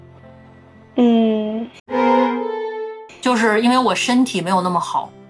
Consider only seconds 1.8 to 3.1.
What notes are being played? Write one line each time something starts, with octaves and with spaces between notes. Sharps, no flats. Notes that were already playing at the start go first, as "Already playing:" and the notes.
B3 G#4 A#4 C5
A4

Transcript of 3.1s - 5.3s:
就是因为我身体没有那么好，